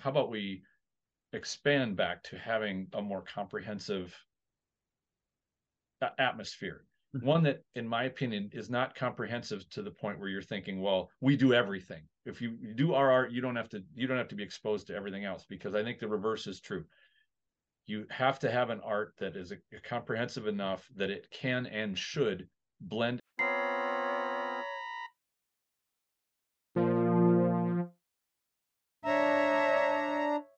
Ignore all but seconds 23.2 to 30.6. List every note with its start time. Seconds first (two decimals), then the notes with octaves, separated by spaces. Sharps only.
23.39 B3 C4 F4 C#5 A#5 B5 C7
26.76 A#2 F3
29.05 D4 C#5 E5 A#5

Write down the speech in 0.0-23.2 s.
how about we expand back to having a more comprehensive a- atmosphere Mhm. one that in my opinion is not comprehensive to the point where you're thinking well we do everything if you you do our art you don't have to you don't have to be exposed to everything else because i think the reverse is true you have to have an art that is comprehensive enough that it can and should blend